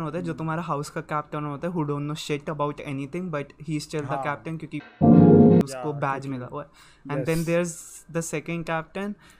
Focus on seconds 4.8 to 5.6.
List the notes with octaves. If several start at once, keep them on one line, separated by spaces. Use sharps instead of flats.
G#1 G2 D3 F3 A#3
F4
G#4
A#4
F3 G#3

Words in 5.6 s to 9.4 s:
उसको बैज मिला हुआ है and then. There is the second captain